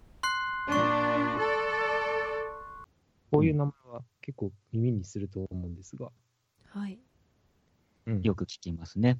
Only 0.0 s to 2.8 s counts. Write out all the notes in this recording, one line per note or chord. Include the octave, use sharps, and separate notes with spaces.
C6 F#6 C7
A#2 D4 C#6
A4 D5